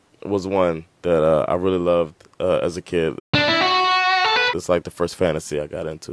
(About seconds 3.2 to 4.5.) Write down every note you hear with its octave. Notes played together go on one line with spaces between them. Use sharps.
D4
E4
F#4
A4
B4